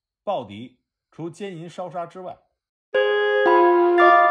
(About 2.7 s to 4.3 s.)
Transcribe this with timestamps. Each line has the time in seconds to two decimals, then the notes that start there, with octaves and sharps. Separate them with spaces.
2.95 G#4 C5
3.46 F4 G5 B5
3.98 D#5 F5 D6 A6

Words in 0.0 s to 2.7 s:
暴敌除奸淫烧杀之外，